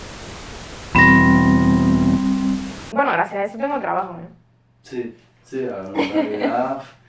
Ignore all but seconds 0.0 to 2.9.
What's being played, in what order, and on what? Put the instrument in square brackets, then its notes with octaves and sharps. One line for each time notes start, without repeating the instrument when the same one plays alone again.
[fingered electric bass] E2 B2 [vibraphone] G3 C4 [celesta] B5 A#6